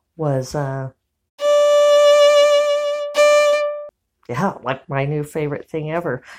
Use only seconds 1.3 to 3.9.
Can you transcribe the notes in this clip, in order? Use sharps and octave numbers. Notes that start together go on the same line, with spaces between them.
D5
D5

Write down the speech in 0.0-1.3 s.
was uh